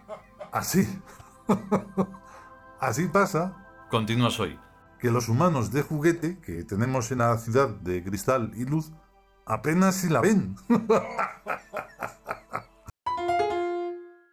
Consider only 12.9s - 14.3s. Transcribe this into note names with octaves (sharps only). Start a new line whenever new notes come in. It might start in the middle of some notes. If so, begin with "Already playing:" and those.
B5
F4
F5
G#4
F4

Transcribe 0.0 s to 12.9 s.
Así. Así pasa, continúa Soy, que los humanos de juguete que tenemos en la ciudad de cristal y luz apenas si la ven.